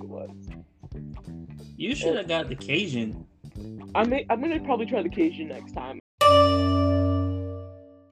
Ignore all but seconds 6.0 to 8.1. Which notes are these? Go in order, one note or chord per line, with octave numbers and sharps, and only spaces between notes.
F#2 D5